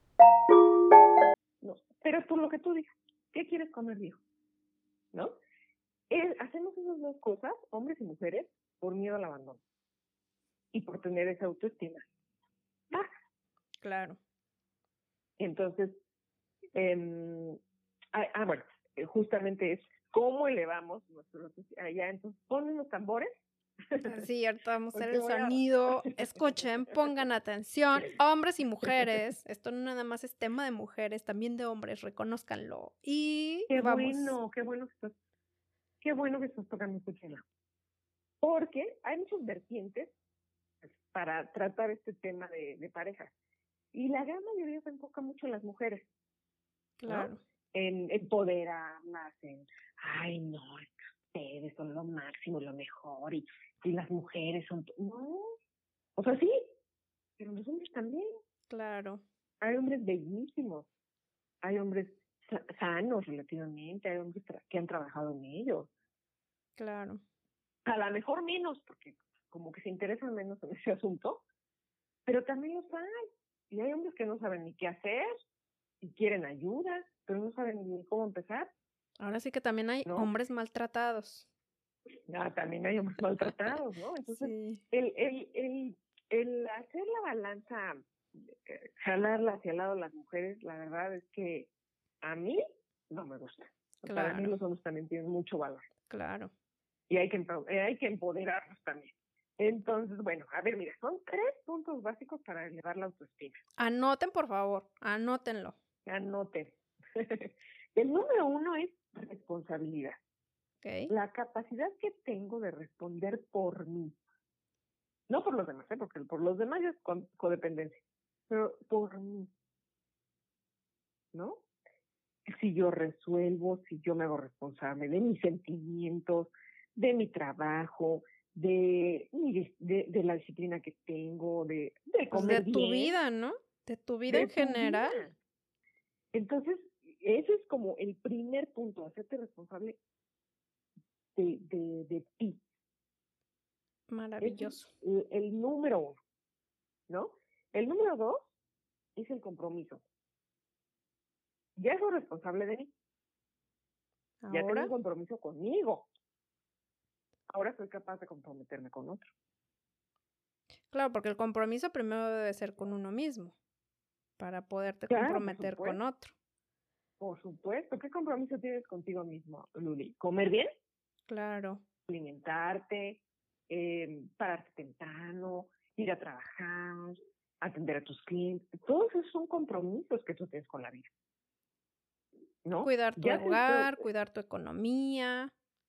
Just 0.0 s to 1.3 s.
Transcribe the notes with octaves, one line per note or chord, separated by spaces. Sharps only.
F5 A#5
F4 G#4 D6
G#4 D5 G5 A5
D5 F#5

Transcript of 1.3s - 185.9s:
No, pero es por lo que tú digas. ¿Qué quieres comer, viejo? ¿No? hacemos esas dos cosas, hombres y mujeres, por miedo al abandono y por tener esa autoestima. Claro. Entonces, eh, ah, bueno, eh, justamente es cómo elevamos nuestro allá. Entonces, ponen los tambores. Sí, ahorita vamos a hacer el sonido. Escuchen, pongan atención. Hombres y mujeres. Esto no nada más es tema de mujeres, también de hombres. Reconózcanlo. Y qué bueno, qué bueno que estás, qué bueno que estás tocando este tema. Porque hay muchas vertientes para tratar este tema de, de parejas. Y la gran mayoría se enfoca mucho en las mujeres. Claro. En empoderarlas, en, ay, no, ustedes son lo máximo, lo mejor, y, y las mujeres son. No. O sea, sí, pero los hombres también. Claro. Hay hombres bellísimos, hay hombres sanos relativamente, hay hombres que han trabajado en ellos. Claro. A lo mejor menos, porque como que se interesan menos en ese asunto, pero también los hay. Y hay hombres que no saben ni qué hacer y quieren ayuda, pero no saben ni cómo empezar. Ahora sí que también hay hombres maltratados. Ah, también hay hombres maltratados, ¿no? Entonces, el, el, el, el hacer la balanza, eh, jalarla hacia el lado de las mujeres, la verdad es que a mí no me gusta. Para mí los hombres también tienen mucho valor. Claro. Y hay que, eh, hay que empoderarlos también. Entonces, bueno, a ver, mira, son tres puntos básicos para elevar la autoestima. Anoten, por favor, anótenlo. Anoten. El número uno es responsabilidad. Okay. La capacidad que tengo de responder por mí. No por los demás, ¿eh? porque por los demás es codependencia, pero por mí. ¿No? Si yo resuelvo, si yo me hago responsable de mis sentimientos, de mi trabajo, de, de, de, la disciplina que tengo, de, de pues comer De tu vida, ¿no? De tu vida en general. Entonces, ese es como el primer punto, hacerte responsable de, de, de ti. Maravilloso. El, el, número uno, ¿no? El número dos es el compromiso. Ya soy responsable de mí. Ya tengo un compromiso conmigo ahora soy capaz de comprometerme con otro. Claro, porque el compromiso primero debe ser con uno mismo para poderte comprometer con otro. Por supuesto. ¿Qué compromiso tienes contigo mismo, Luli? ¿Comer bien? Claro. Alimentarte, eh, pararte temprano, ir a trabajar, atender a tus clientes. Todos esos son compromisos que tú tienes con la vida. ¿No? Cuidar tu hogar, cuidar tu economía.